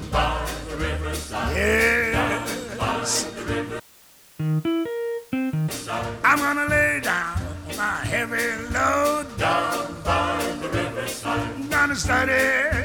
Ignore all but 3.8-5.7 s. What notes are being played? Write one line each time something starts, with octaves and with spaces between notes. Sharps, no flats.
D#3
E4
A#4
C4
D#3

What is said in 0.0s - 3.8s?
by the riverside. Yes.